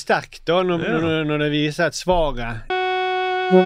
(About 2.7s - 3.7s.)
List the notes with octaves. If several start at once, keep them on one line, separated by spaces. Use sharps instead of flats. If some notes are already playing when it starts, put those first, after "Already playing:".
Already playing: F#4
F#3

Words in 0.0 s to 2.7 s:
sterkt da, når, Ja. når, når det viser at svaret